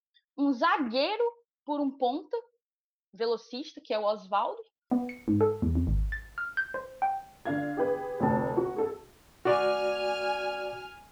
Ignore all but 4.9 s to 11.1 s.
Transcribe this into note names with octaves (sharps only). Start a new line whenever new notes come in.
B3
C#7
G#2
A4
E2
F2
G#1
A6
F6
G6
C5
G5
D3 F5 G#6
G4 G#4 B4
F1 D2 A5
F#4
G#4 A4
F#4 D5 G#5 F6